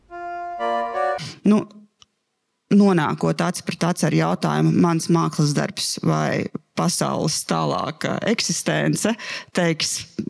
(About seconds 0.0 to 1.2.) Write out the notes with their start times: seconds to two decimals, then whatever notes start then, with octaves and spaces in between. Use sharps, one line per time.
0.10 F4
0.59 A#3 F4 D5 B5
0.94 F#4 C#5 D5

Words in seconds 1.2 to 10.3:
Nu, nonākot acis pret aci ar jautājumu, mans mākslas darbs vai pasaules tālāka eksistence, teiks,